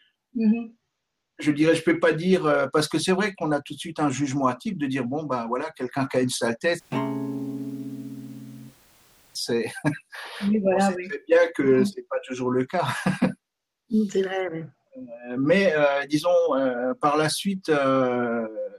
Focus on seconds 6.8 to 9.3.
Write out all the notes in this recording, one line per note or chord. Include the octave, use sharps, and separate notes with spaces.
C3 A3 C#4 G#4 A#5 C6